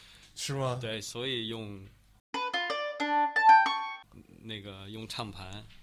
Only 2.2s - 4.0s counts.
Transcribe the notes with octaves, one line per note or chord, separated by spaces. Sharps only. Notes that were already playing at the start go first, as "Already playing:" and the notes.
B4
F4
D5
D4
A5
G5
C#6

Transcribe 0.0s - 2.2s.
是吗？对，所以用